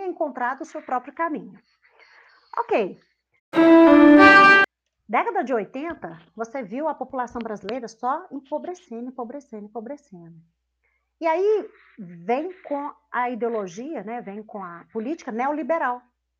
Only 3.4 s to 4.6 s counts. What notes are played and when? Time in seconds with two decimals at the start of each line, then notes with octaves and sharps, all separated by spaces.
3.54 E4
3.87 D4
4.18 G4